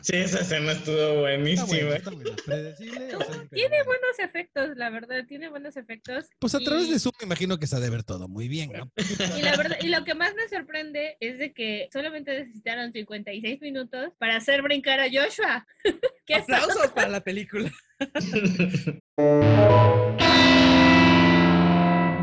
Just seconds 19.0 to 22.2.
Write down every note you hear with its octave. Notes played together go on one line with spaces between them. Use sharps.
D3
A2
G#3
A2 B4
F2 E4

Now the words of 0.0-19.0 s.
Sí, esa escena estuvo Está buenísima. está. Predecible. o sea, Tiene buenos efectos, la verdad, tiene buenos efectos. Pues a Y- través de Zoom me imagino que se ha de ver todo muy bien, ¿no? Y la verdad, y lo que más me sorprende es de que solamente necesitaron 56 minutos para hacer brincar a Joshua. ¿Qué Aplausos para la película.